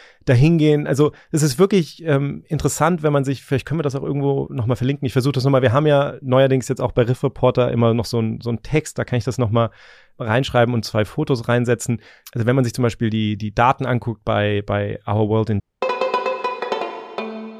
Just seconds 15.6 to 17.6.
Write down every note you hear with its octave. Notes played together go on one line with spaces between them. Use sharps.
C5
B4
C5
B4
C5
B4
B4
A4
F4
A3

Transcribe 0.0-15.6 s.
dahingehen. Also es ist wirklich ähm, interessant, wenn man sich, vielleicht können wir das auch irgendwo nochmal verlinken. Ich versuche das nochmal. Wir haben ja neuerdings jetzt auch bei Riff Reporter immer noch so ein, so ein Text, da kann ich das nochmal reinschreiben und zwei Fotos reinsetzen. Also wenn man sich zum Beispiel die, die Daten anguckt bei, bei Our World in